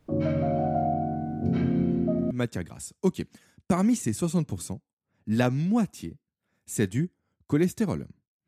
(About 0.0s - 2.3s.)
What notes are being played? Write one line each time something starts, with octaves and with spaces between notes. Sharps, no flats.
F#1 F#2 D#3 F#3 C#5
D#5
F5
F#5
F5
F#1 F2 C3 F3
D#5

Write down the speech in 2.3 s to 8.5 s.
matière grasse. Ok, parmi ces 60%, la moitié, c'est du cholestérol.